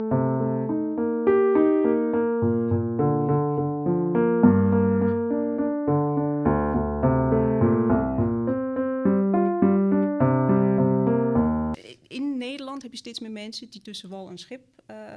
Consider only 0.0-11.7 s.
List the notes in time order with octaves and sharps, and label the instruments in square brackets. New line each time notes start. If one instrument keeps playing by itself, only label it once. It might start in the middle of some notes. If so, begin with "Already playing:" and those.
Already playing: [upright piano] A3
C3
A3
D#4
A#3
G4
D#4
A#3
A#3
A#2
A#2
D3
D3
D3
F3
A#3
G2
A#3
A#3
D4
D4
D3
D4
D2
D2
C3
A3
A#2
C2
A#2
C4
C4
G3
F4
G3
D4
C3
G3
C3
A#3
D#2